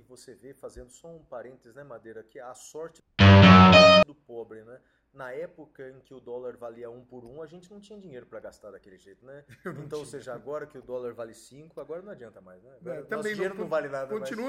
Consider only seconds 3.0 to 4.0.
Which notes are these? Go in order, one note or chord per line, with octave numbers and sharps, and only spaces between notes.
G2
F#2
D#5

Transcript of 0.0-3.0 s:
você vê, fazendo só um parênteses, né, Madeira, que a sorte